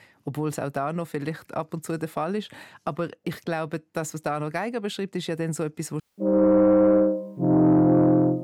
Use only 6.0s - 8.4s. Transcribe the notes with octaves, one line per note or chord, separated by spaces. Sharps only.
G3 D#4 C5
C3 F3 D#4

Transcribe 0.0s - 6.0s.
obwohl es auch da noch vielleicht ab und zu der Fall ist. Aber ich glaube, das, was da noch Geiger beschreibt, ist ja dann so etwas, wo